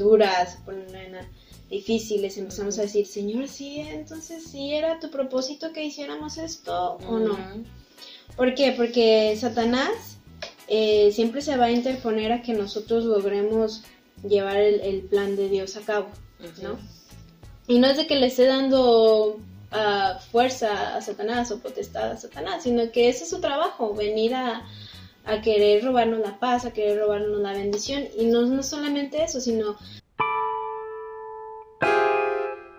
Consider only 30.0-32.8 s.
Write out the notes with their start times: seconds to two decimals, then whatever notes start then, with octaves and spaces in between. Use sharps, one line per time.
30.20 A4 B5 D6
31.82 F4 G4 G#4 C5 E5 G#5